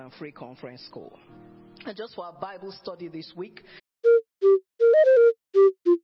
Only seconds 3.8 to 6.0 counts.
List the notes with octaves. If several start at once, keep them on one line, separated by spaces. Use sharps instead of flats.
A#4
G4
A#4
D#5
C5
A#4
G4
F4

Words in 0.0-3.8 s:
and free conference call. And just for our Bible study this week,